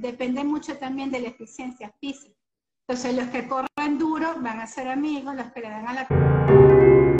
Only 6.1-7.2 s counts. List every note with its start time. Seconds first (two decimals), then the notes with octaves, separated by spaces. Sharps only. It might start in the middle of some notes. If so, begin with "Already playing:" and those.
Already playing: F#1 E2 B2 G3 A4
6.48 C#2 B2 G#3 G4
6.59 G4
6.70 F4
6.81 F#4